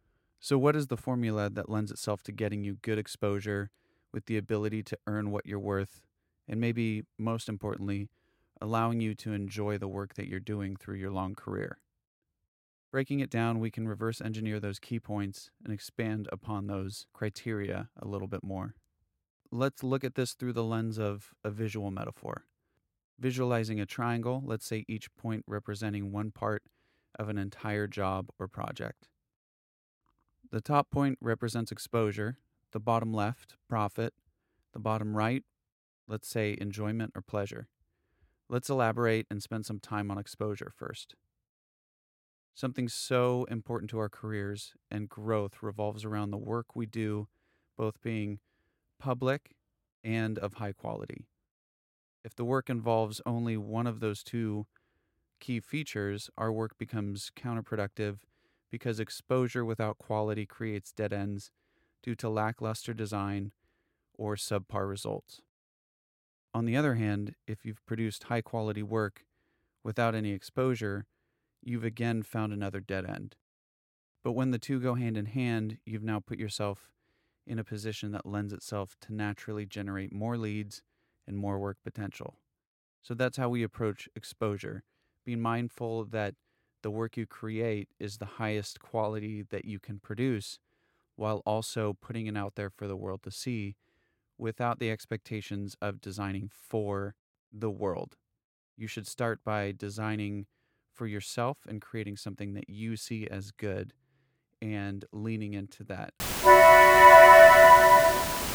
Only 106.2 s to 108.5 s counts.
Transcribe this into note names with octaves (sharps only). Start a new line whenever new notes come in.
F#4 D5 E5 B5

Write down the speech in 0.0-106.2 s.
So, what is the formula that lends itself to getting you good exposure with the ability to earn what you're worth, and maybe most importantly, allowing you to enjoy the work that you're doing through your long career? Breaking it down, we can reverse engineer those key points and expand upon those criteria a little bit more let's look at this through the lens of a visual metaphor. Visualizing a triangle, let's say each point representing one part of an entire job or project. The top point represents exposure, the bottom left, profit, the bottom right, let's say enjoyment or pleasure. Let's elaborate and spend some time on exposure first. Something so important to our careers and growth revolves around the work we do, both being public and of high quality. If the work involves only one of those two key features, our work becomes counterproductive because exposure without quality creates dead ends due to lackluster design or subpar results. On the other hand, if you've produced high quality work without any exposure, you've again found another dead end. But when the two go hand in hand, you've now put yourself in a position that lends itself to naturally generate more leads and more work potential. So that's how we approach exposure, being mindful that the work you create is the highest quality that you can produce while also putting it out there for the world to see without the expectations of designing for the world. You should start by designing for yourself and creating something that you see as good and leaning into that.